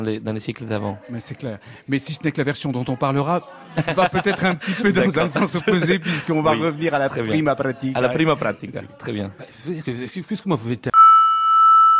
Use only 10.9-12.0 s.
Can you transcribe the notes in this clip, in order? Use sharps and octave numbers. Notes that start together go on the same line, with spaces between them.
E6